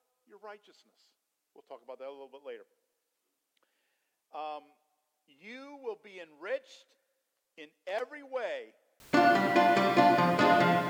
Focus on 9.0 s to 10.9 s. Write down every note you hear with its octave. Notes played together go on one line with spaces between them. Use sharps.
D4 F4
G3
D4 F4
G3
D4 F4
F3
G#3 D4 F4
F3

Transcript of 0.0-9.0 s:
Your righteousness. We'll talk about that a little bit later. Um, you will be enriched in every way